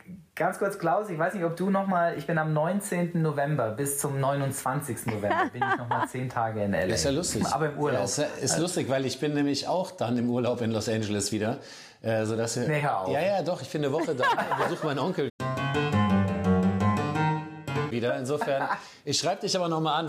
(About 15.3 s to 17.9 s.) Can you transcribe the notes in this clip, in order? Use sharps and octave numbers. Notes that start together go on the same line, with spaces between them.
C3
C#3
D3
G#2
G2
F2
F#2
G2
G#2
D3
D#3
C#3
D3